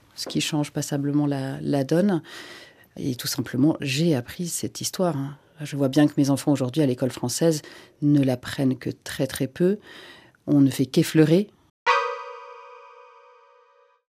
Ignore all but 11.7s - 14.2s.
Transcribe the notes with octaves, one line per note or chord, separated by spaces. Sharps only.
A#4 B4 C#5 D6 D#6 G6